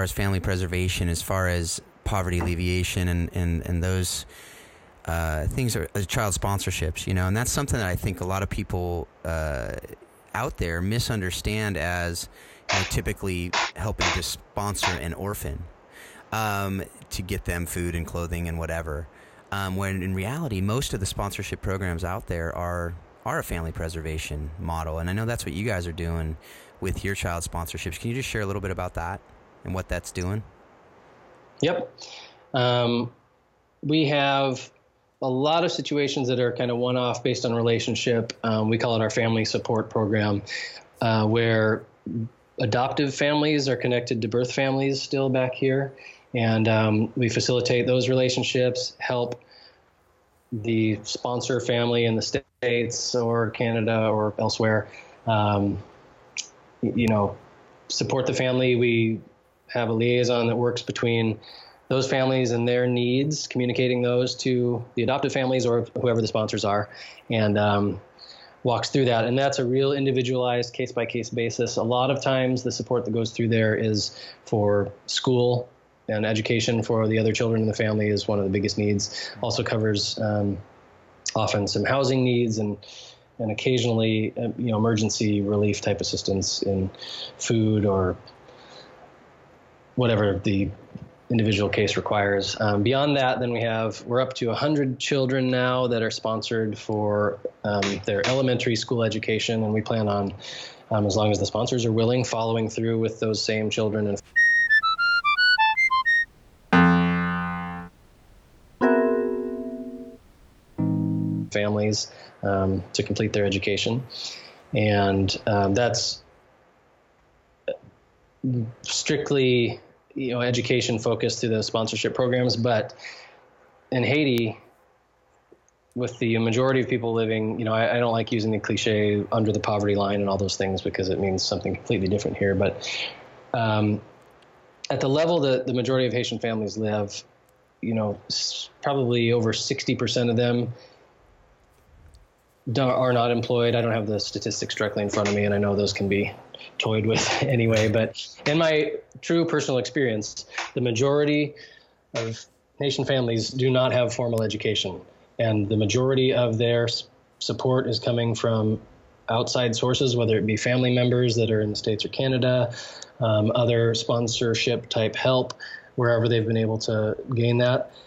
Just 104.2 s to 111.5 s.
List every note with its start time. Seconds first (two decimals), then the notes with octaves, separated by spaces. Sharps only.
104.36 A#6
104.69 A6
104.83 E6
104.98 F6
105.24 D6
105.37 F#6
105.58 A5
105.76 C7
105.91 C6
106.05 A#6
106.73 F2
108.81 B3 C4 F#4 G#4 A#4 E5
110.78 A2 E3 G#3 C4 D#4